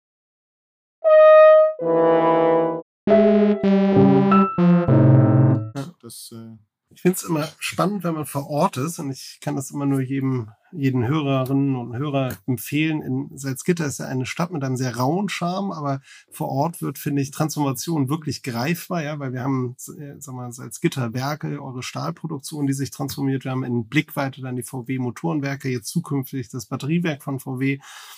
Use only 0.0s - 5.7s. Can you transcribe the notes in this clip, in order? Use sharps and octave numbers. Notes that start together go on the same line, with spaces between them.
D#5
D#2 E3 B4
G#3 G4 E5
G3
C#3 G4
E6
F3
A2 C3 D#4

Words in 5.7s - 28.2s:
Ja. Das äh, ich finde es immer spannend, wenn man vor Ort ist und ich kann das immer nur jedem, jeden Hörerinnen und Hörer empfehlen. In Salzgitter ist ja eine Stadt mit einem sehr rauen Charme, aber vor Ort wird, finde ich, Transformation wirklich greifbar, ja, weil wir haben, äh, sag mal, Salzgitter Werke, eure Stahlproduktion, die sich transformiert. Wir haben in Blickweite dann die VW Motorenwerke, jetzt zukünftig das Batteriewerk von VW